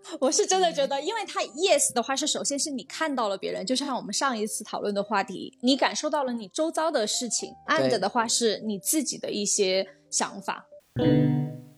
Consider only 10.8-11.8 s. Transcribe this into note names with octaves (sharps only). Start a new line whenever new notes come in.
B2 D3 B3 D#4